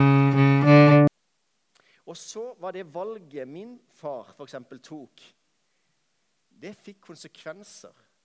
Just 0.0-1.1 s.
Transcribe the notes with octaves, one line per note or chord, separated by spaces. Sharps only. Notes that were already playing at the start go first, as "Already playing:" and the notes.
Already playing: C#3
C#3
D3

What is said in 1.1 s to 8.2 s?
Og så var det valget min far eksempel, tok det fikk konsekvenser